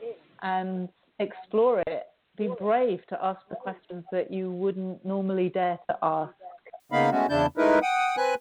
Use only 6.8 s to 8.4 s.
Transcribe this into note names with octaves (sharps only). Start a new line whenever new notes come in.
C#3 A#3 B3 D#4 F5 B5
G#3 A3 B3 C#4 F#4
E2 C#3 D4 E4 A5 G6
G#3 A3 D#4 E4 A#4 B4
F#5 G5 D#6
C4 B4 G#5 F#6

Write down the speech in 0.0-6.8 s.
and explore it. Be brave to ask the questions that you wouldn't normally dare to ask